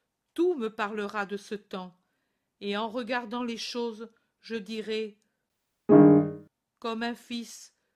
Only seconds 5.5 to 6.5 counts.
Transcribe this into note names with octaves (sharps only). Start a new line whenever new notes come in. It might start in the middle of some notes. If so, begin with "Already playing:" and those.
G2 D#3 G#3